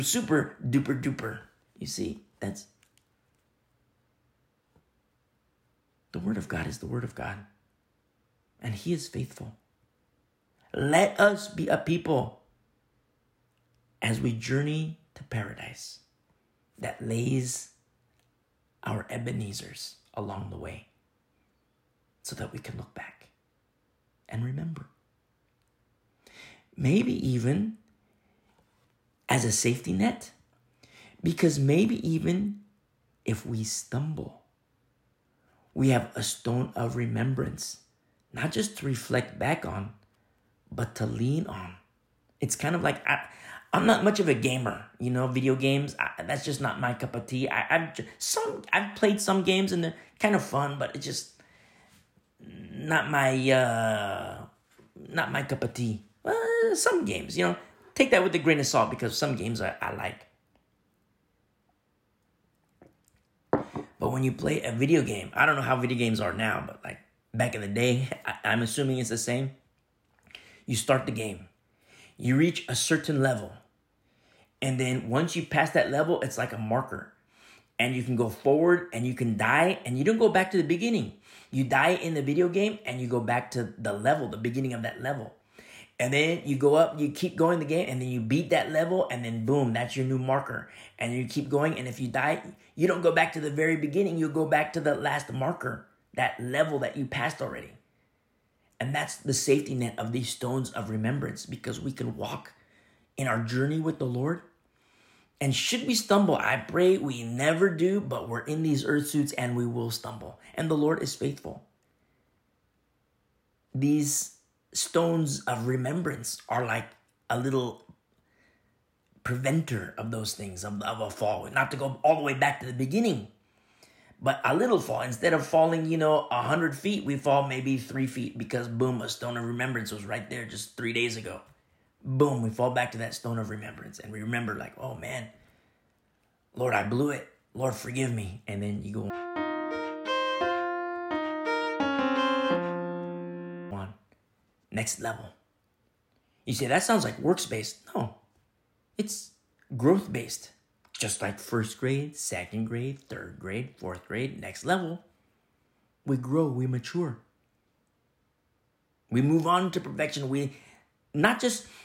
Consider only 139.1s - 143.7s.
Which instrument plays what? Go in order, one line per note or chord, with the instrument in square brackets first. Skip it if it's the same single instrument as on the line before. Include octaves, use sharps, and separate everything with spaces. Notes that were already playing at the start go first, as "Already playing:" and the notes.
Already playing: [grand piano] F4
D#4
[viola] A#4
C5
[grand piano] F4
D#4
[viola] A#4
[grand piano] C#4
C4
[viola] C5
[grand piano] F3